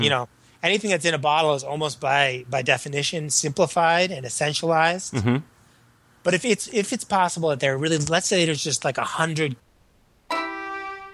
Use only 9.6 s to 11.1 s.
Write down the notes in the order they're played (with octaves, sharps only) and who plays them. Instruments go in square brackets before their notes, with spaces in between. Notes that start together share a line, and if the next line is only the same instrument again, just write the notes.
[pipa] E4 B5 [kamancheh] G4